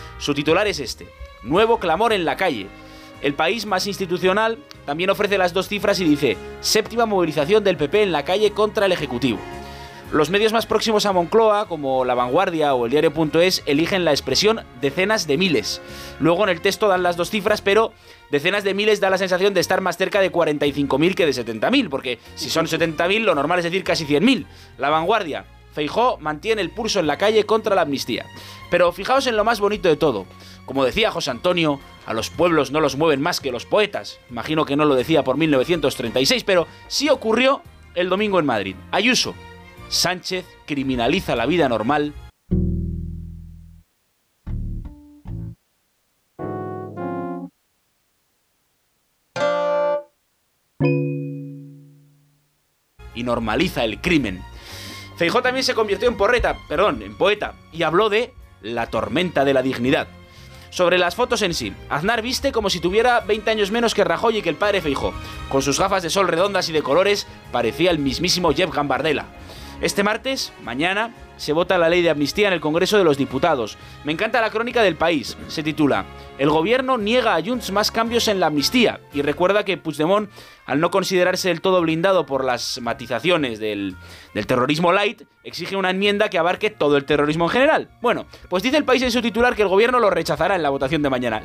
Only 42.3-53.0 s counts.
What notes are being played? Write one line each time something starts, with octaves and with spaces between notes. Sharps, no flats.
E1 E2 E3 F#3
D1 A1
D4
A1 F2
G#2 D3 E3 F#4
F3 C4 C#4 F4
F3 D4
D3 C#4 F4 B4 D#7